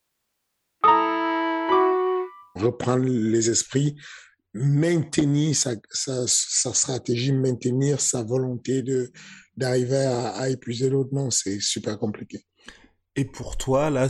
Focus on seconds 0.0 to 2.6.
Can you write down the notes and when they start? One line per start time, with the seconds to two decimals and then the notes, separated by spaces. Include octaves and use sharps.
0.84 E4 A4 A#5 D#6
1.69 F#4 B5 D6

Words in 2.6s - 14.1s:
reprendre les esprits, maintenir sa, stratégie, maintenir sa volonté d'arriver à, épuiser l'autre. Non, c'est super compliqué. Et pour toi, là,